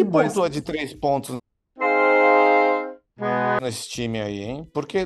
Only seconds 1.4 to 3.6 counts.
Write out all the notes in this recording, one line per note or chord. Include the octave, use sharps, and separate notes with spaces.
C4 D#4 G#4 C5 F5
B2 G#3 B3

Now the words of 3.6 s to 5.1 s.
nesse time aí, hein? Porque